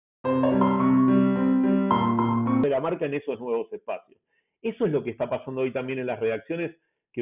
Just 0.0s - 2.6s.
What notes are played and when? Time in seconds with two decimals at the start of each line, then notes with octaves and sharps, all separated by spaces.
0.24 C3 C5
0.43 C#5
0.52 G3
0.61 C6
0.79 C3 C#6
1.08 G3
1.36 C4
1.64 G3
1.91 A#2 C6
2.19 A#2 C6
2.46 C4 C#6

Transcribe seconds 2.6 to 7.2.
de la marca en esos nuevos espacios. Eso es lo que está pasando hoy también en las redacciones, que